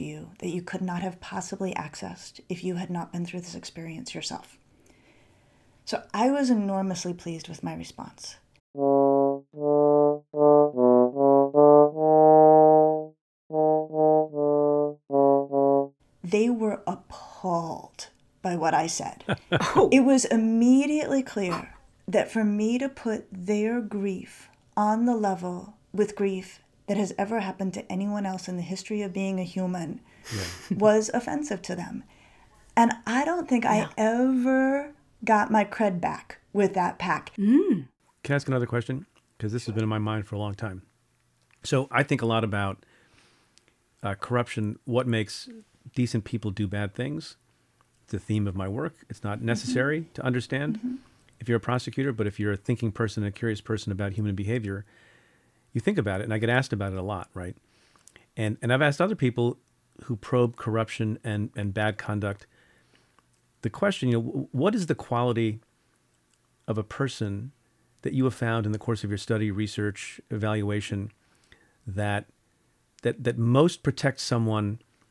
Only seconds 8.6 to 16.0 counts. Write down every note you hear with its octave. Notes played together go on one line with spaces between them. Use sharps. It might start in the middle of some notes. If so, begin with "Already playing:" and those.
C#3
D3
D3
B2
C#3
D3
D#3
D#3
D#3
D3
C#3
C#3